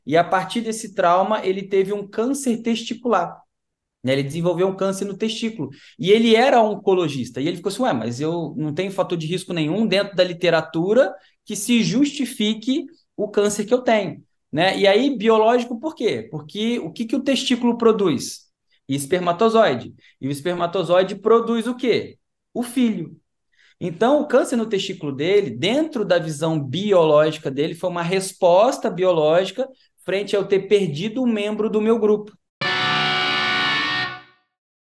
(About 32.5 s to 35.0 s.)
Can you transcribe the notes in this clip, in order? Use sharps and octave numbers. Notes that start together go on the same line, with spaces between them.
F#4 D5